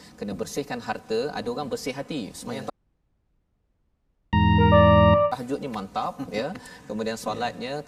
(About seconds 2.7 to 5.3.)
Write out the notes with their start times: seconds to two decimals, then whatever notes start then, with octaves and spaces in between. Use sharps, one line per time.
4.33 E2 G#2 A#5
4.58 A#4
4.72 D5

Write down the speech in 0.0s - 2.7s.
kena bersihkan harta ada orang bersih hati sembahyang ya.